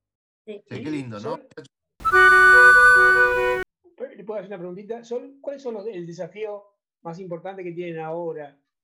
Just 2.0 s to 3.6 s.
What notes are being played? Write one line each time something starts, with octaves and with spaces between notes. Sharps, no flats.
E6
F#4 D6 F#6
F#4
B4
B4
F#4
B4
F#4